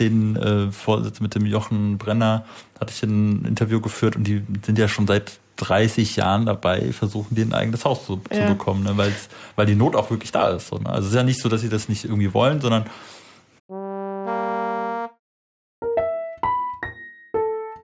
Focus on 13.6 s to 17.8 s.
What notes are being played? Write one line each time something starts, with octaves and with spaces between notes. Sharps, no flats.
G3
A#3
A#4
E5
B5
A#6
A4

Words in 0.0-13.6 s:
den äh, Vorsitz, mit dem Jochen Brenner, hatte ich ein Interview geführt und die sind ja schon seit 30 Jahren dabei, versuchen, die ein eigenes Haus zu, ja. zu bekommen, ne? weil, weil die Not auch wirklich da ist. So, ne? Also es ist ja nicht so, dass sie das nicht irgendwie wollen, sondern